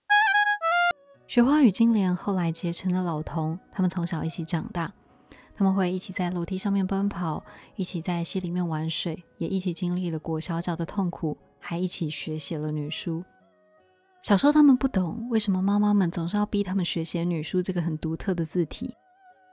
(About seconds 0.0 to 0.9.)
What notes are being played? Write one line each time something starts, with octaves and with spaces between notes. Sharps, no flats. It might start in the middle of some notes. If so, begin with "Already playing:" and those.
G#5
A5
G5
G#5
G#5
E5
F5